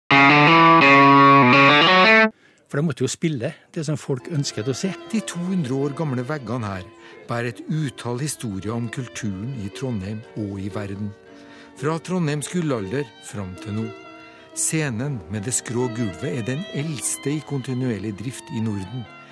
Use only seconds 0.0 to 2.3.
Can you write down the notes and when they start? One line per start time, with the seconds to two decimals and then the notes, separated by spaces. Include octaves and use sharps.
0.11 C#3
0.30 D3
0.47 E3
0.82 C#3
1.42 B2
1.53 C#3
1.69 D3
1.81 E3
1.87 F#3
2.04 A3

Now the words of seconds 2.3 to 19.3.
For de måtte jo spille det som folk ønsket å se. De 200 år gamle veggene her bærer et utall historier om kulturen i Trondheim og i verden. Fra Trondheims gullalder fram til nå. Scenen med det skrå gulvet er den eldste i kontinuerlig drift i Norden.